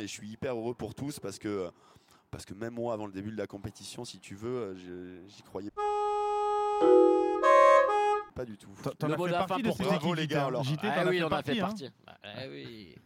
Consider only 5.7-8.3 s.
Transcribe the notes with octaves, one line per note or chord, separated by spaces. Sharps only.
G#4
E4 F#4 B4
C5 C#5 D#5
G#4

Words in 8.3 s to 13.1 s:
pas du tout. T'en as fait partie de ces Bravo les gars. Alors. JT, ah, oui, on a fait partie. Bah, ah oui.